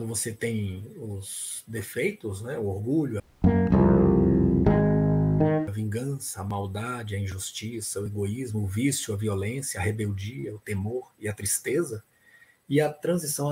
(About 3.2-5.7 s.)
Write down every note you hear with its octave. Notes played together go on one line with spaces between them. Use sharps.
F#2 A#3
F#1 C2 F2
G#1 G#3
D#3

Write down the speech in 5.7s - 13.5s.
a vingança, a maldade, a injustiça, o egoísmo, o vício, a violência, a rebeldia, o temor e a tristeza, e a transição,